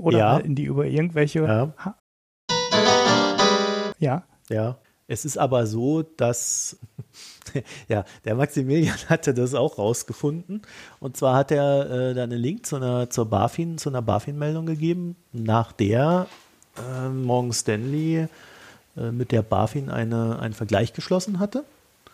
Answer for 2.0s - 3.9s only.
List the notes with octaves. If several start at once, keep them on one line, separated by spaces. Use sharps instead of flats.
B4 A#5
G#3 A3 E4 B4
B3 G4 D#5 F#5 A#5
G3 A#3 D4 A#4 C5 D5
G3 G#3 B4 D#5 G5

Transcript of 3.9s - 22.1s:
ja. Ja. Es ist aber so, dass ja, der Maximilian hatte das auch rausgefunden. Und zwar hat er äh, da einen Link zu einer, zur BaFin, zu einer BaFin-Meldung gegeben, nach der äh, Morgan Stanley äh, mit der BaFin eine, einen Vergleich geschlossen hatte.